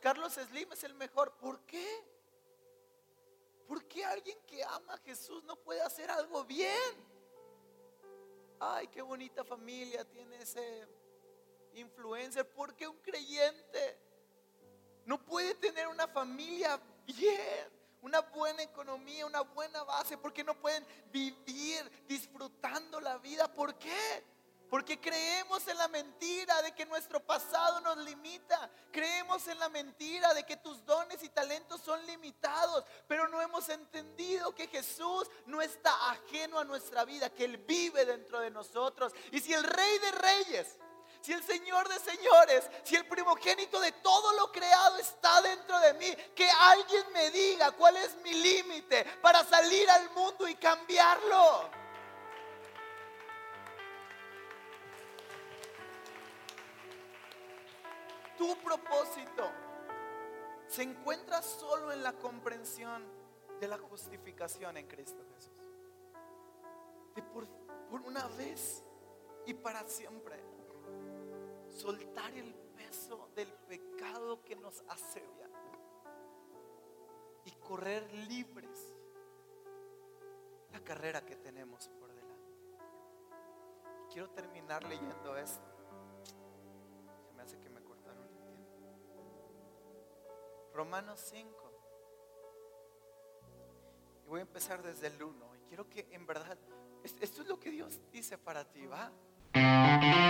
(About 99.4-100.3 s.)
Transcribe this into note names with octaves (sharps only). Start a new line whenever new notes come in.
C3
D3
D3
F3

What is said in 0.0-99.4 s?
Carlos Slim es el mejor. ¿Por qué? ¿Por qué alguien que ama a Jesús no puede hacer algo bien? Ay, qué bonita familia tiene ese influencer. ¿Por qué un creyente no puede tener una familia bien? Una buena economía, una buena base. ¿Por qué no pueden vivir disfrutando la vida? ¿Por qué? Porque creemos en la mentira de que nuestro pasado nos limita. Creemos en la mentira de que tus dones y talentos son limitados. Pero no hemos entendido que Jesús no está ajeno a nuestra vida, que Él vive dentro de nosotros. Y si el Rey de Reyes, si el Señor de Señores, si el primogénito de todo lo creado está dentro de mí, que alguien me diga cuál es mi límite para salir al mundo y cambiarlo. tu propósito se encuentra solo en la comprensión de la justificación en Cristo Jesús. De por, una vez y para siempre soltar el peso del pecado que nos asebia y correr libres la carrera que tenemos por delante. Quiero terminar leyendo esto. Se me hace que me Romanos 5. Y voy a empezar desde el 1. Y quiero que en verdad, esto es lo que Dios dice para ti, ¿va?